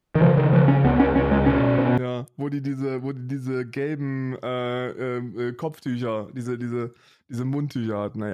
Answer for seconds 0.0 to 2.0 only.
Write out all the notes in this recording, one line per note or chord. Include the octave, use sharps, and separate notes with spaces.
D#3
C#3 F3
D#3
C#3 F3
C#4
C#2 B3
C#4
C#2 C#4
G#3
B2 C#4
B2